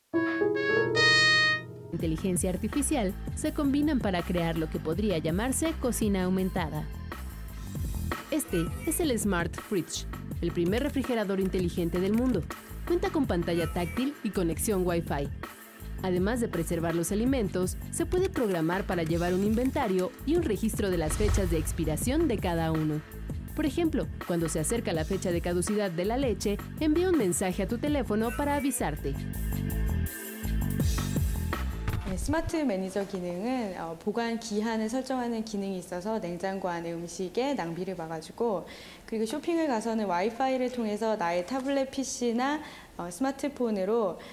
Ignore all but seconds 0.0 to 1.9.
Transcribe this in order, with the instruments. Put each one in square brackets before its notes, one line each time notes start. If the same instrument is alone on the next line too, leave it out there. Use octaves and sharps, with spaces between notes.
[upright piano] E4 [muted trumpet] C#5
[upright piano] G#4
[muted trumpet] C#5
[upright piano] A4
A#4
A4
[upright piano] A#4 [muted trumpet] D#5